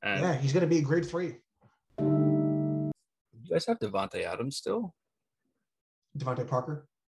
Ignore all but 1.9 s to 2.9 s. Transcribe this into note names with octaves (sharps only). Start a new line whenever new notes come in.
D3 G3 A3 D#4 G4 E5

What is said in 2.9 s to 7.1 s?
you guys have Davante Adams still? DeVante Parker.